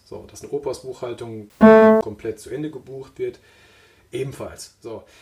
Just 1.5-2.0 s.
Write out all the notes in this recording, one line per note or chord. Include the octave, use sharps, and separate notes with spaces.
A3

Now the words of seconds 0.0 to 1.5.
So, dass eine Opas-Buchhaltung